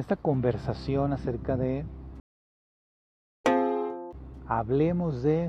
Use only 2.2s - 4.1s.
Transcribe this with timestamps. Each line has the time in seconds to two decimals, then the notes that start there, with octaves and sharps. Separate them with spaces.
3.46 F3 C4 G#4